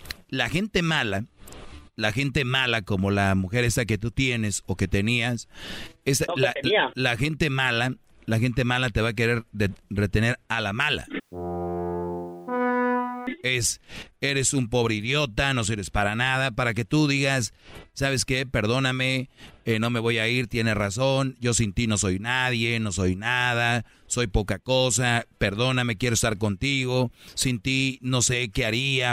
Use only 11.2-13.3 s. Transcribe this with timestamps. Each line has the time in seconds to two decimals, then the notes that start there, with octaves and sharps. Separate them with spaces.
11.33 F2
12.48 B3